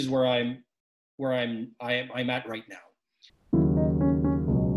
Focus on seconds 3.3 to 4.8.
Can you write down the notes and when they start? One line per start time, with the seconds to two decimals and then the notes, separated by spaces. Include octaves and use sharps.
3.53 D#2 C#3 F#3 E4
3.77 D#4
4.01 C#4
4.24 C#4
4.47 C#2 B2 F#3